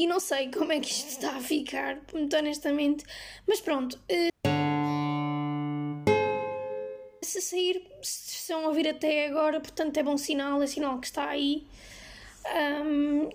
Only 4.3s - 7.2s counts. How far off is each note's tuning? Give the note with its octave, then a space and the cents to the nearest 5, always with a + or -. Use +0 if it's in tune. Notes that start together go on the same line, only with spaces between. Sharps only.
D3 +0 C#5 +0
G#4 +45 C5 +0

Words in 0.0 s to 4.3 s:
e, não sei como é que isto está a ficar, muito honestamente. Mas pronto, eh,